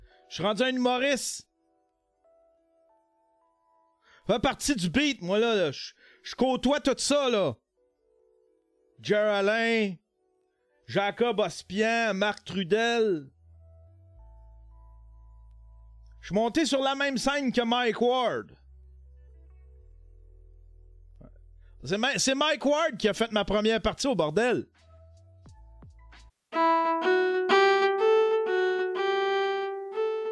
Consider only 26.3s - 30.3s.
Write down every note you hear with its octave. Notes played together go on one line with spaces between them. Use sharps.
E4
F#4
G4
A4
F#4
G4
A4